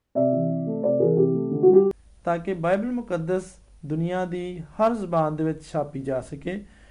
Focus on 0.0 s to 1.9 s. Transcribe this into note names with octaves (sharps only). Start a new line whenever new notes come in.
C3 D5 E5
E3
C3
A3
C3 C5 D5
E3 G#4 A#4
C3 G4
A3
D3
F#4
G3
G4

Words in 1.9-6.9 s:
ਤਾਂ ਕਿ ਬਾਈਬਲ ਮੁਕੱਦਸ ਦੁਨੀਆ ਦੀ ਹਰ ਜ਼ਬਾਨ ਦੇ ਵਿੱਚ ਛਾਪੀ ਜਾ ਸਕੇ